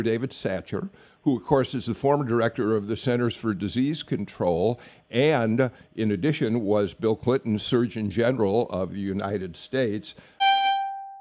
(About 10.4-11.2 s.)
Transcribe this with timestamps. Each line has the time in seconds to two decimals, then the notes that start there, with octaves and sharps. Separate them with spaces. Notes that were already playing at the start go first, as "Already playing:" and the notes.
Already playing: G5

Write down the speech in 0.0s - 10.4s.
David Satcher, who, of course, is the former director of the Centers for Disease Control, and in addition, was Bill Clinton's Surgeon General of the United States.